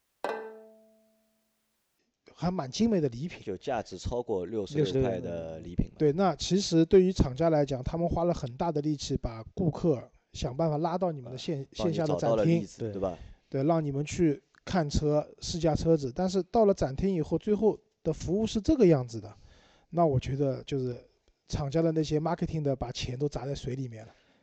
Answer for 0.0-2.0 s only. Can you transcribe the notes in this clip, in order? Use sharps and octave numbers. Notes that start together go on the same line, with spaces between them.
G3
A3